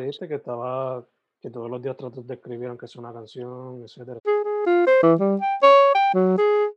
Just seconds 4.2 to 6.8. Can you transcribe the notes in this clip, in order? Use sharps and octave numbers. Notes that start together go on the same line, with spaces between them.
G#4
G#4
F4
C5
E3
G3
G5
C#5
G5
F#3
G#4